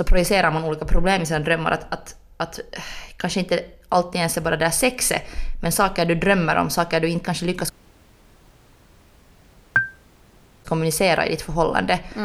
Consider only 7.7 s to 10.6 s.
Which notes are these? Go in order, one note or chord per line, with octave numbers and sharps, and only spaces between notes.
G6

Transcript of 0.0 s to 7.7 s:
projicerar man olika problem i sina drömmar. Att, att, att kanske inte alltid ens är bara där sexet, men saker du drömmer om, saker du inte kanske lyckas